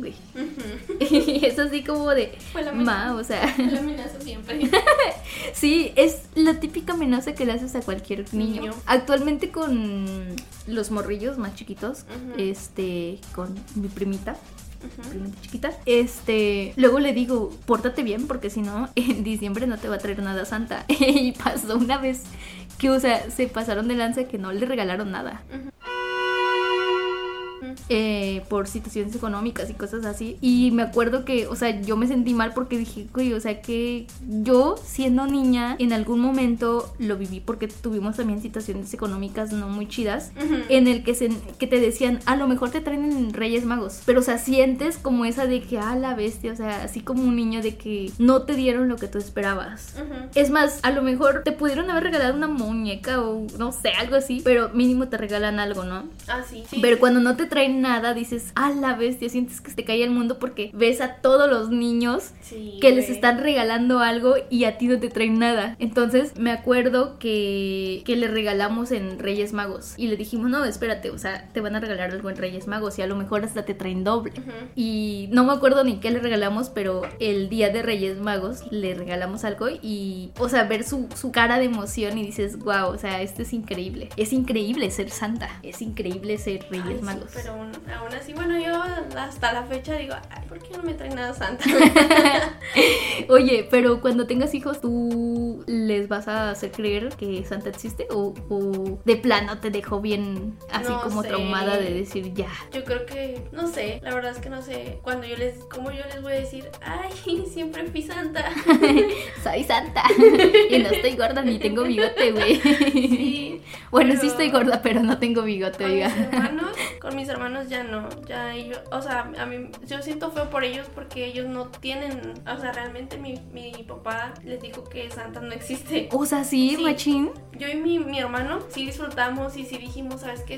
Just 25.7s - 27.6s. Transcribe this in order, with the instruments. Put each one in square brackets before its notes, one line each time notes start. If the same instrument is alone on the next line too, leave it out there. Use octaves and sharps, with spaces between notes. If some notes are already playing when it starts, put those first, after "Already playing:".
[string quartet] F#4 B5 F6 [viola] B4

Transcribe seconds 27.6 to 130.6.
Eh, por situaciones económicas y cosas así. Y me acuerdo que, o sea, yo me sentí mal porque dije, güey, o sea, que yo siendo niña en algún momento lo viví porque tuvimos también situaciones económicas no muy chidas. En el que, se, que te decían, a lo mejor te traen Reyes Magos. Pero, o sea, sientes como esa de que, ah, la bestia, o sea, así como un niño de que no te dieron lo que tú esperabas. Es más, a lo mejor te pudieron haber regalado una muñeca o no sé, algo así, pero mínimo te regalan algo, ¿no? Ah, sí. sí. Pero cuando no te traen nada, dices, a la bestia, sientes que se te cae el mundo porque ves a todos los niños Sí, que les están regalando algo y a ti no te traen nada. Entonces me acuerdo que, que le regalamos en Reyes Magos y le dijimos, no, espérate, o sea, te van a regalar algo en Reyes Magos y a lo mejor hasta te traen doble. Y no me acuerdo ni qué le regalamos, pero el día de Reyes Magos le regalamos algo y, o sea, ver su, su cara de emoción y dices, wow, o sea, esto es increíble. Es increíble ser santa, es increíble ser Reyes Ay, sí, pero aún, aún así, bueno, yo hasta la fecha digo, ay, ¿por qué no me traen nada santa? Oye, pero cuando tengas hijos, ¿tú les vas a hacer creer que Santa existe? ¿O, o de plano te dejó bien así No como sé. traumada de decir ya? Yo creo que, no sé, la verdad es que no sé. Cuando yo les, ¿cómo yo les voy a decir? Ay, siempre fui santa. Soy Santa. y no estoy gorda ni tengo bigote, güey. Sí. Bueno, pero sí estoy gorda, pero no tengo bigote, Con mis hermanos, con mis hermanos ya no, ya ellos, o sea, a mí, yo siento feo por ellos porque ellos no tienen, o sea, realmente mi, mi papá les dijo que Santa no existe. O sea, sí, Sí. machín. Yo y mi, mi hermano sí disfrutamos y sí dijimos, ¿sabes qué?